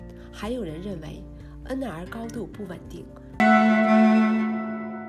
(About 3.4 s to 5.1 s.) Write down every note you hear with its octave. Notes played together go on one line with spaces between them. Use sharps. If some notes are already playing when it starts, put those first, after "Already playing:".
Already playing: A3 E5 F#5
A3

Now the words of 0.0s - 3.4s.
还有人认为。NR 高度不稳定，